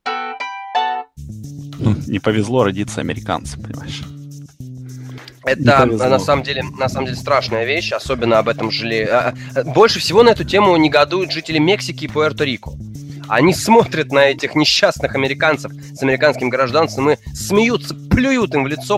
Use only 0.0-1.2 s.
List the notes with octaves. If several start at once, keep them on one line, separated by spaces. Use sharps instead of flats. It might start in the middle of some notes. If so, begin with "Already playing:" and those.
B3 F#4 A4 G5 B5
G5 B5
B3 F#4 A4 F#5 A5